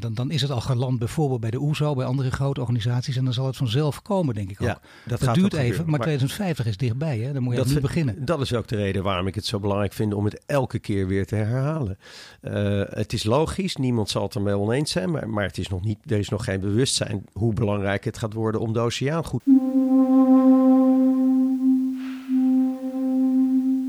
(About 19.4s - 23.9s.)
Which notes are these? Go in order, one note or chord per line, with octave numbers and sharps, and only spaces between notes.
C#4
C4
C4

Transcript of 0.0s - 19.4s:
dan, dan is het al geland bijvoorbeeld bij de OESO, e bij andere grote organisaties. En dan zal het vanzelf komen, denk ik ook. Ja, dat, dat duurt even, maar, 2050 is dichtbij, hè? dan moet je nu beginnen. Dat is ook de reden waarom ik het zo belangrijk vind om het elke keer weer te herhalen. Uh, het is logisch, niemand zal het ermee oneens zijn, maar, maar het is nog niet, er is nog geen bewustzijn hoe belangrijk het gaat worden om doos oceaan goed